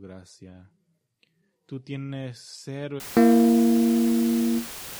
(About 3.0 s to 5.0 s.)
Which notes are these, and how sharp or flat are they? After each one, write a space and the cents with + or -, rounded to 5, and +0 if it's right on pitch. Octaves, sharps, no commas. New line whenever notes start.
A#3 +0 E4 +30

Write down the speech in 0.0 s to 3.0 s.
gracia. Tú tienes cero